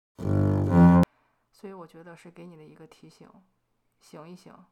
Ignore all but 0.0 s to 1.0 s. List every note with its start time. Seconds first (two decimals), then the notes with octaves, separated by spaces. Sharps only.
0.20 G1
0.71 F2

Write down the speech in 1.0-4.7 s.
所以我觉得是给你的一个提醒：醒一醒，